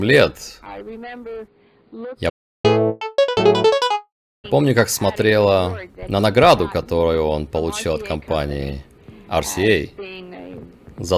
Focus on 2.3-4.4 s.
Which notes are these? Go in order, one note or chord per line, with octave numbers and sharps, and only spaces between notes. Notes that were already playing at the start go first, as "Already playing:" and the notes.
A2 E3 A3 G#4
A4
C#5
B4
A2 F#3 A3 A4
G#4
B4
A4
C#5
B4
G#4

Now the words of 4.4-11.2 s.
помню, как смотрела на награду, которую он получил от компании RCA за